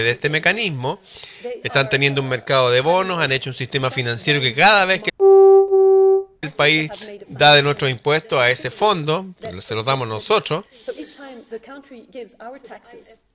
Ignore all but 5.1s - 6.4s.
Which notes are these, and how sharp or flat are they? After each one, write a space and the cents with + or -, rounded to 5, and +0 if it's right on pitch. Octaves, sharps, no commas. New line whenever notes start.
G4 -15
G4 -30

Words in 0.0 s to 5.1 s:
de este mecanismo. Están teniendo un mercado de bonos, han hecho un sistema financiero que cada vez que